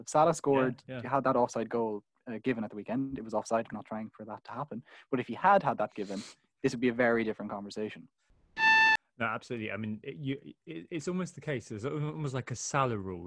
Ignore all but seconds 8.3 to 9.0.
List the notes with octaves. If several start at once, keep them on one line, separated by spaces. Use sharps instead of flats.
A5